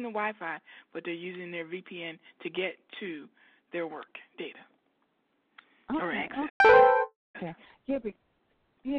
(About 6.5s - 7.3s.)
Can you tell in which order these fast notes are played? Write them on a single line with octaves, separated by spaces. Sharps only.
G5 A4 B4 C5